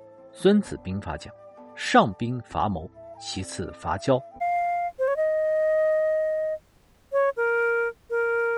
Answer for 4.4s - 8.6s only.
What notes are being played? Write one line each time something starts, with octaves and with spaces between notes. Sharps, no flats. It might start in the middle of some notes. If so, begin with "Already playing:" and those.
Already playing: F5
C5
C#5
D#5
C#5
A#4
A#4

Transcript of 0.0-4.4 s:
孙子兵法讲：上兵伐谋，其次伐交，